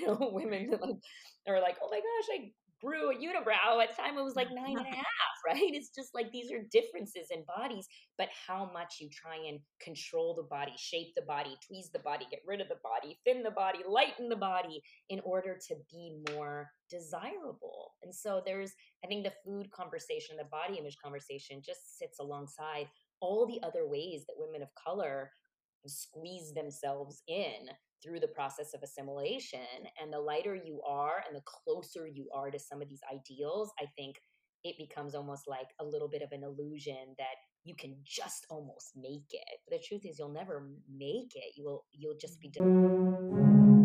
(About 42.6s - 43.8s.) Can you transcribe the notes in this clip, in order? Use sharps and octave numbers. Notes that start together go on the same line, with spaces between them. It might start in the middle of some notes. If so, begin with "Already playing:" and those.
Already playing: F#3
D2 C#3 G#3